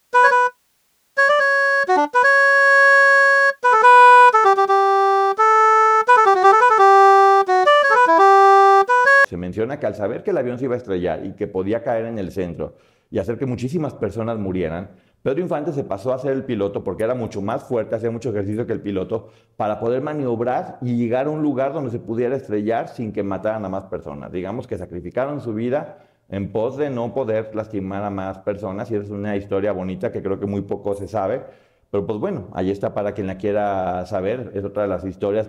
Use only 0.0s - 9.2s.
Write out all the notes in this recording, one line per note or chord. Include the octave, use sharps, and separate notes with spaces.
B4
C#5
B4
C#5
D5
C#5
F#4
D4
B4
C#5
B4
A4
B4
A4
G4
G4
G4
A4
B4
A4
G4
F#4
G4
A4
B4
A4
G4
F#4
D5
C#5
A4
B4
E4
G4
B4
C#5